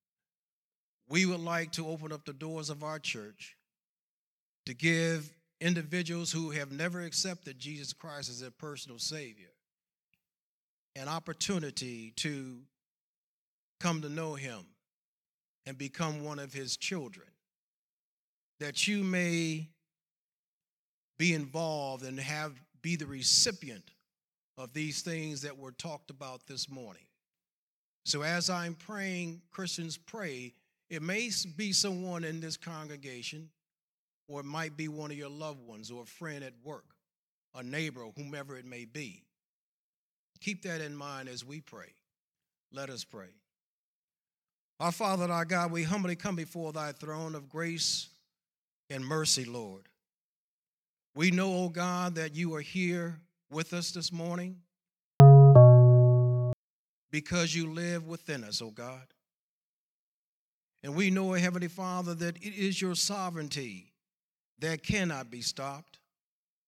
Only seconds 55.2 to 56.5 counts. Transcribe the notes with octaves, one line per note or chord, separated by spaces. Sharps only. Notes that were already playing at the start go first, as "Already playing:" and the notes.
Already playing: C#3
B2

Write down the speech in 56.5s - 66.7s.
because you live within us, O oh God. And we know, Heavenly Father, that it is your sovereignty that cannot be stopped